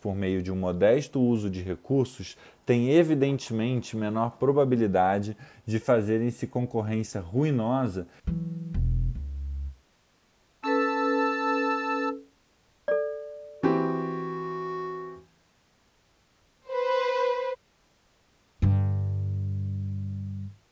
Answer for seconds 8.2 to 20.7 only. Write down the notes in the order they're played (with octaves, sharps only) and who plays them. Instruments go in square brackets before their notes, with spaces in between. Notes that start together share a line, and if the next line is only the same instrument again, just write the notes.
[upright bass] E3 F#3
E1
C#2
[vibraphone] C#4 A4 B4 [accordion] A5 E6
[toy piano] A4 D5
[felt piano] E3 C4 G4 [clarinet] F#4
[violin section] B4 C5
[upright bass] G2 D3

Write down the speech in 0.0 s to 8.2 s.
por meio de um modesto uso de recursos têm evidentemente menor probabilidade de fazerem-se concorrência ruinosa